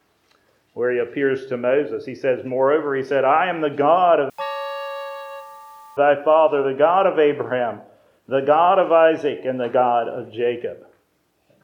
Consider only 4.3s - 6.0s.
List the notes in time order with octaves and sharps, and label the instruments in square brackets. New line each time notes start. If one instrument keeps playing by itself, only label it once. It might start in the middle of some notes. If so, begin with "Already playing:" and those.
[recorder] C#5 [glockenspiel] A5 D6 A#6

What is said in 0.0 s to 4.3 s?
where he appears to Moses, he says, Moreover, he said, I am the God of